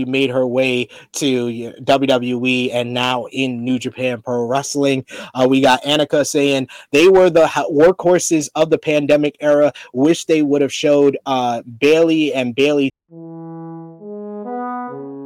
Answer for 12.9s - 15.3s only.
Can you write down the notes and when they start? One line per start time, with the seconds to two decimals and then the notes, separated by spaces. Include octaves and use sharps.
13.11 E3
14.01 G#3
14.45 B3
14.89 C#3